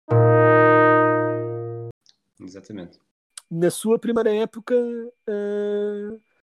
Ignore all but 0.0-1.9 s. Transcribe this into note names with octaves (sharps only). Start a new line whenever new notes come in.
A#2 D#4